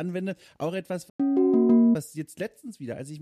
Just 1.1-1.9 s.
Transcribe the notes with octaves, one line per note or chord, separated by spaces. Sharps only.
C#4
F#4
A#3
A#3